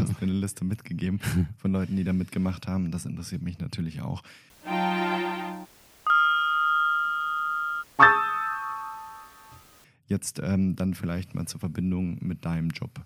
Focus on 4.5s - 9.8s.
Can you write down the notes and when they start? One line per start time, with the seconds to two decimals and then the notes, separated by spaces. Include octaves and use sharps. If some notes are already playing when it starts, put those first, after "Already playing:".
4.65 F#3 D#4 F4 G5 A5
6.07 D#6 F6
7.99 A5 C#6 D#6 E6 G6 A6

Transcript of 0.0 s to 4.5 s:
hast eine Liste mitgegeben von Leuten, die da mitgemacht haben. Das interessiert mich natürlich auch.